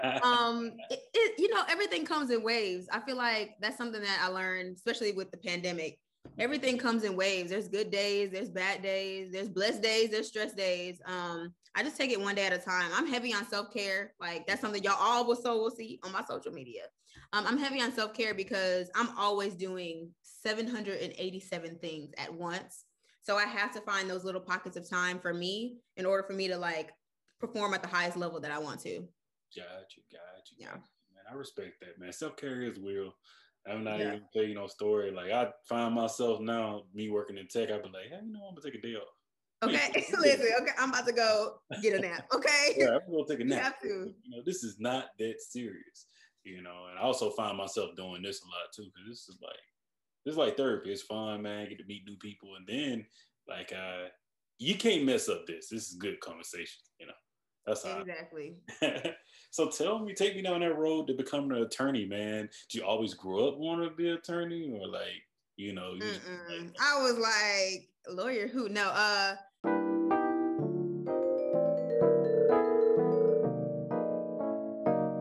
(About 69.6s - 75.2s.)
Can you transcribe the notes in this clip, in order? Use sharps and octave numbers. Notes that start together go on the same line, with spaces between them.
G3 A#3 D4 E4 G4 B4
B3 D#4 G4
D3 F#3 A3 F4
C4 D#4 G4 A#4 C5 D#5
C5
D5
E3 A3 C4 D5
C#5
B4
A#4
D3 F#3 B3 E4 A#4
A4
B3 E4 G#4 A4
A#4
A4
E3 G3 B3 A4
C#5
D5
C3 D#3 F#3 A#3 D#4
F3 A#3 D#4 G#4 B4 D#5
A3 C#4 E4
C#3 F#3 A#3 D#4 D5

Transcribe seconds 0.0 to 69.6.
um, it, it, you know, everything comes in waves. I feel like that's something that I learned, especially with the pandemic everything comes in waves. There's good days, there's bad days, there's blessed days, there's stress days. Um, I just take it one day at a time. I'm heavy on self care. Like that's something y'all all will so will see on my social media. Um, I'm heavy on self care because I'm always doing 787 things at once. So I have to find those little pockets of time for me in order for me to like perform at the highest level that I want to. Got you, got you. Yeah. Man, I respect that, man. Self care is real. I'm not yeah. even tell you no story. Like I find myself now, me working in tech, I'd be like, hey, you know, I'm gonna take a day off. Okay, listen. Okay, I'm about to go get a nap. Okay. Yeah, I'm gonna take a nap. You have to. You know, this is not that serious. You know, and I also find myself doing this a lot too, because this is like, this is like therapy. It's fun, man. Get to meet new people, and then like, uh, you can't mess up this. This is good conversation. You know. That's exactly. so tell me, take me down that road to becoming an attorney, man. Did you always grow up want to be an attorney, or like, you know? You like, I was like lawyer who? No. Uh,